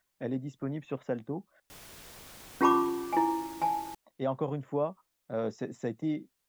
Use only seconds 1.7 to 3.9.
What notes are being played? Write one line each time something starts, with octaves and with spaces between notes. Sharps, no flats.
C#4 F4 G4 A5 B5 D6
E4 G#5
G#5 A5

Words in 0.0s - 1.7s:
Elle est disponible sur Salto.